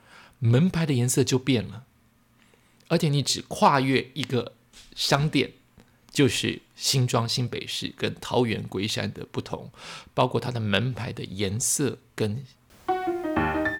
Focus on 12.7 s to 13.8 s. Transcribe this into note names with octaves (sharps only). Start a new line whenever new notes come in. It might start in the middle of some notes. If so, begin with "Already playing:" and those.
F#4
F4
D#4
D#2
D#4
A6